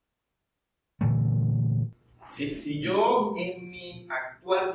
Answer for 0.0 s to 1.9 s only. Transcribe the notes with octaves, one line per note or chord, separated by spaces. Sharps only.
A#2 D3 E3 A3